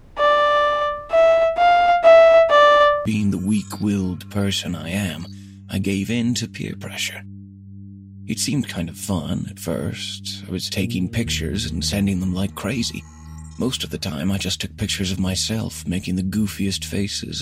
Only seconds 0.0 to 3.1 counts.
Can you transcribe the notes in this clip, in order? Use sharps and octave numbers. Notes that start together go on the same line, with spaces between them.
D5
E5
F5
E5
D5